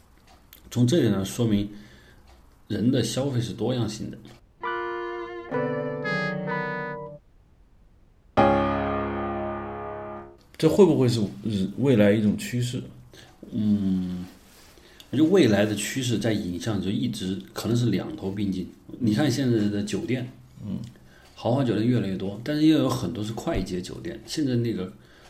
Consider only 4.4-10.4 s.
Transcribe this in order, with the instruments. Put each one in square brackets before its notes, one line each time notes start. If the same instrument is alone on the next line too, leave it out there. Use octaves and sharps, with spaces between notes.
[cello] F4 [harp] A#4 [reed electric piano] B5 D6 F#6
[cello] B2 D5 [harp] D3 A4 [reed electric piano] C4 B4
[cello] D#3 F#3 [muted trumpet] G#4
[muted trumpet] B3 [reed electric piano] A#4 B5
[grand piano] C#2 G#2 C#4 G#4 G5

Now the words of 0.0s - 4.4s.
从这点呢说明人的消费是多样性的。